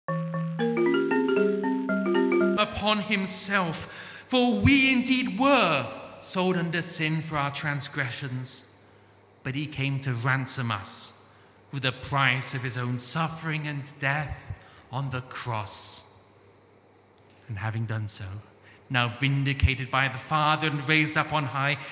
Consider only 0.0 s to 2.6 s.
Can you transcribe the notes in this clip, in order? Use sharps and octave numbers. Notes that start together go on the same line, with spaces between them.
E3
E3
A#3 A#4
F4
C#4
G4
C4 G#4
G4
G3 G#4
C4
G3
F4
C4 G4
F4
G3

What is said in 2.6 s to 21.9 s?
upon himself. For we indeed were sold under sin for our transgressions, but he came to ransom us with the price of his own suffering and death on the cross. And having done so, now vindicated by the Father and raised up on high,